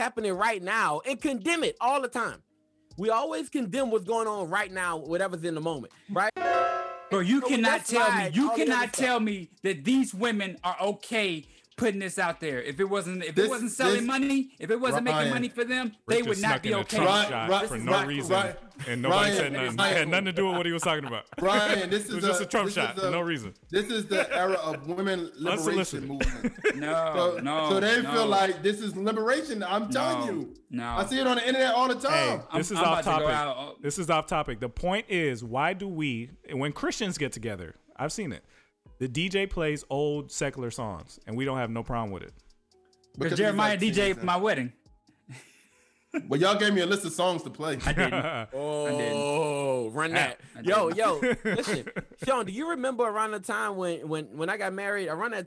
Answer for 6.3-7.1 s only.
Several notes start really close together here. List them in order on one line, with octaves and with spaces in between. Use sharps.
F#4 F4 C#5 C5 E5